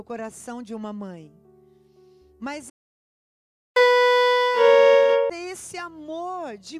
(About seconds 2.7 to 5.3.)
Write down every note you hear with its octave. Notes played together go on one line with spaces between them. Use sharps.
B4
A#4 C#5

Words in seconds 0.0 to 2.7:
coração de uma mãe. Mas